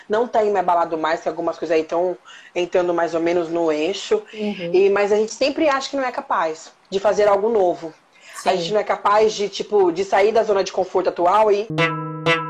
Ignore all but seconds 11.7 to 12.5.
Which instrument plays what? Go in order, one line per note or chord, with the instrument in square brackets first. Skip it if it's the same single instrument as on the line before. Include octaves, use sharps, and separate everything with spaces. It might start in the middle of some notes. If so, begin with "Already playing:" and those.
Already playing: [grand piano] D#3
[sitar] E3
E3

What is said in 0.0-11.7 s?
Não tem me abalado mais, que algumas coisas aí estão entrando mais ou menos no eixo. Uhum. E, mas a gente sempre acha que não é capaz de fazer algo novo. Sim. A gente não é capaz de, tipo, de sair da zona de conforto atual e,